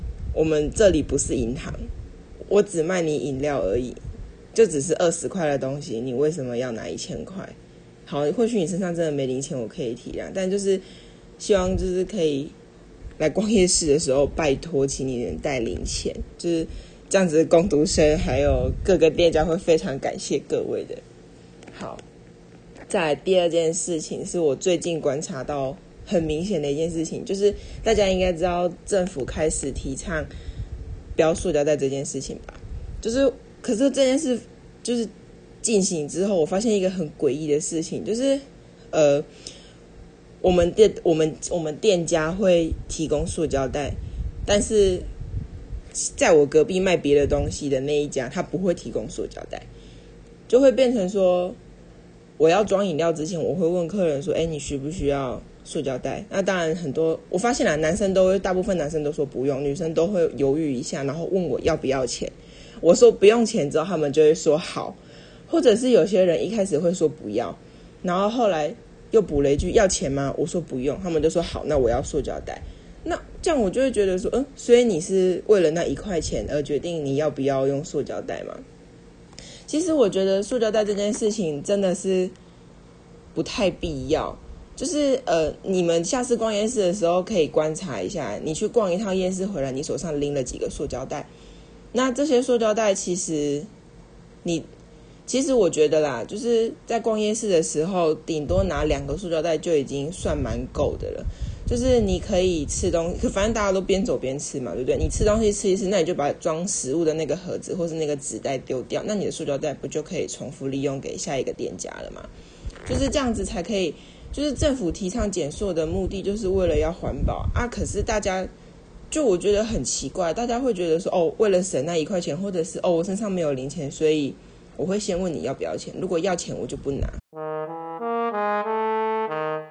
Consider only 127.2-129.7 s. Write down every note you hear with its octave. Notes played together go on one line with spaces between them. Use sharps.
D#3
E3
A#3
G#3
A3
D#3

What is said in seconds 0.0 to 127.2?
我们这里不是银行，我只卖你饮料而已，就只是二十块的东西，你为什么要拿一千块？好，或许你身上真的没零钱，我可以体谅，但就是希望就是可以来逛夜市的时候，拜托请你能带零钱，就是这样子，工读生还有各个店家会非常感谢各位的。好。再第二件事情是我最近观察到很明显的一件事情，就是大家应该知道政府开始提倡不要塑胶袋这件事情吧？就是可是这件事就是进行之后，我发现一个很诡异的事情，就是呃，我们店我们我们店家会提供塑胶袋，但是在我隔壁卖别的东西的那一家，他不会提供塑胶袋，就会变成说。我要装饮料之前，我会问客人说：“哎，你需不需要塑胶袋？”那当然，很多我发现了，男生都大部分男生都说不用，女生都会犹豫一下，然后问我要不要钱。我说不用钱之后，他们就会说好，或者是有些人一开始会说不要，然后后来又补了一句要钱吗？我说不用，他们就说好，那我要塑胶袋。那这样我就会觉得说，嗯，所以你是为了那一块钱而决定你要不要用塑胶袋吗？其实我觉得塑胶袋这件事情真的是不太必要。就是呃，你们下次逛夜市的时候可以观察一下，你去逛一趟夜市回来，你手上拎了几个塑胶袋？那这些塑胶袋其实你其实我觉得啦，就是在逛夜市的时候，顶多拿两个塑胶袋就已经算蛮够的了。就是你可以吃东西，反正大家都边走边吃嘛，对不对？你吃东西吃一吃，那你就把装食物的那个盒子或是那个纸袋丢掉，那你的塑胶袋不就可以重复利用给下一个店家了吗？就是这样子才可以。就是政府提倡减塑的目的，就是为了要环保啊。可是大家就我觉得很奇怪，大家会觉得说，哦，为了省那一块钱，或者是哦，我身上没有零钱，所以我会先问你要不要钱。如果要钱，我就不拿；